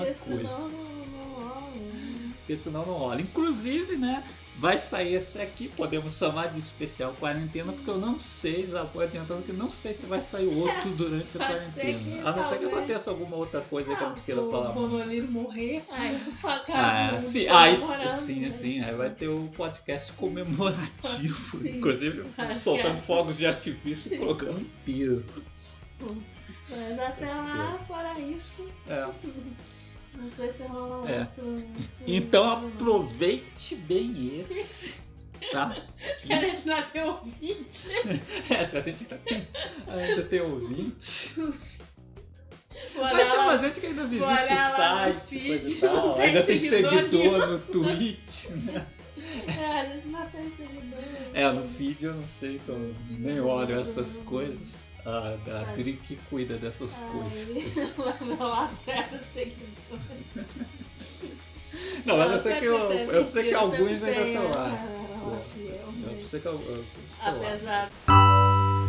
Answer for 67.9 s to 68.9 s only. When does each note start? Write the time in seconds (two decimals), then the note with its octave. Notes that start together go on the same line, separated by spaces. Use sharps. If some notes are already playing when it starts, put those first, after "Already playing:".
68.08 G2 B5 E6